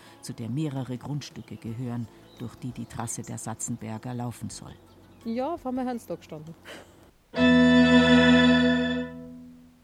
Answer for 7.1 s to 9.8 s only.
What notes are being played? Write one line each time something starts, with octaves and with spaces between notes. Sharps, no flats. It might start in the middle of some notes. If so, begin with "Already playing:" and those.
E2 B3 B4 E5 A6